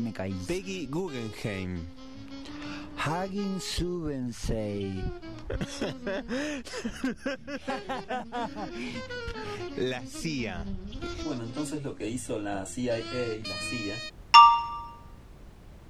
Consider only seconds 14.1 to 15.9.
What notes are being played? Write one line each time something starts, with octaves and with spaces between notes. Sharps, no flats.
A#5 D6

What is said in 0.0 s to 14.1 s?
Me caí. Peggy Guggenheim. Hagin Subensei. La CIA. Bueno, entonces lo que hizo la CIA y la CIA,